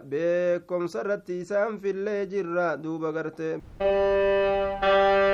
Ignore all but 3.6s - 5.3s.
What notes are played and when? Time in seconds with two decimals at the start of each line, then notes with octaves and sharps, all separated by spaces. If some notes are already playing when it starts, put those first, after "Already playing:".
3.81 G3
4.82 G3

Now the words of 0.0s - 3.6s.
beekomsa irratti isaan fillee jirra duuba garte